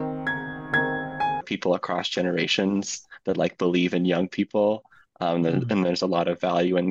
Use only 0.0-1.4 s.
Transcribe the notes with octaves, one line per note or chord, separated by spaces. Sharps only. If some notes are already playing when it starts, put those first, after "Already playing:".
Already playing: D#3 C4
G#6
D#3 C4 G#6
G#5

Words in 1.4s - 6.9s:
people across generations that like believe in young people um, mm-hmm. and there's a lot of value in